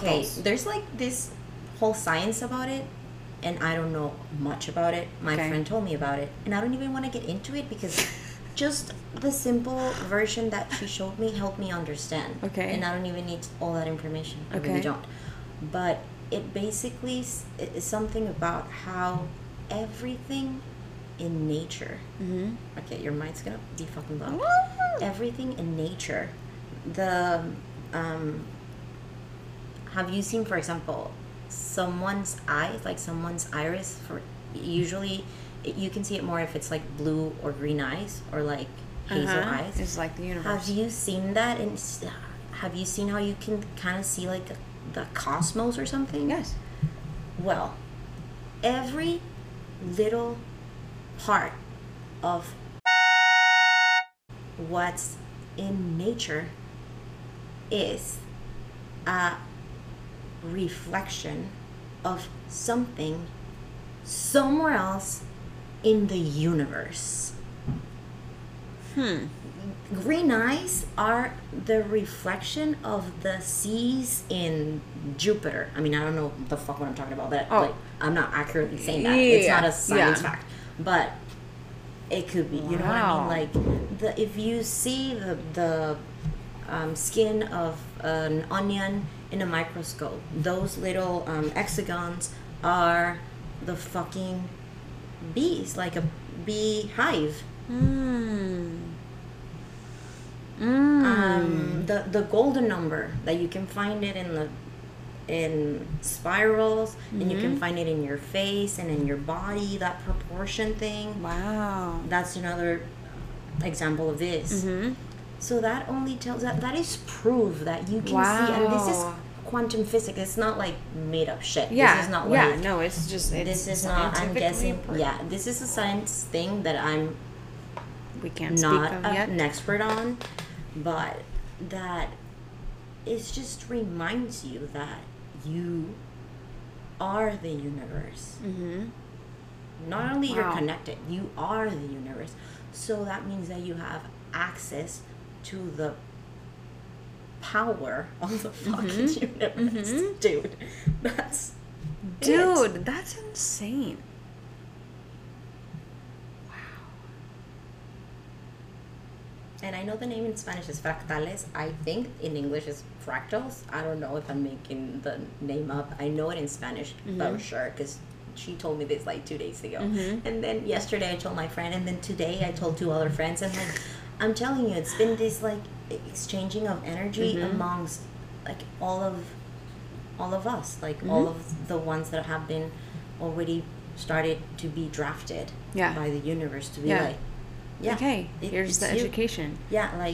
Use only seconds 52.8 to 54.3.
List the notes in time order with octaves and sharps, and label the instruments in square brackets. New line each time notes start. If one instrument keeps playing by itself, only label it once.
[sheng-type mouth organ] F#5 A#5